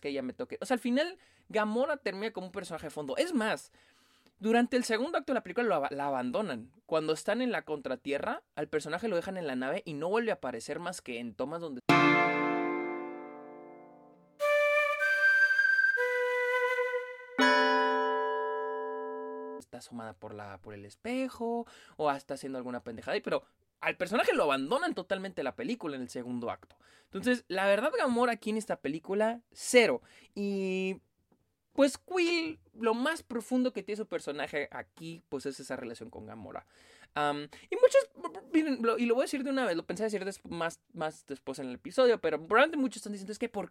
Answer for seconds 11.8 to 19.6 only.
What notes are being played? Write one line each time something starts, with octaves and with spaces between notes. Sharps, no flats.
D3 F3 B3 D4 F4 A4
D5
G6
B4
C4 A4 D5 B5 G#6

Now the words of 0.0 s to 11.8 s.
que ella me toque. O sea, al final Gamora termina como un personaje de fondo. Es más, durante el segundo acto de la película la abandonan. Cuando están en la contratierra, al personaje lo dejan en la nave y no vuelve a aparecer más que en tomas donde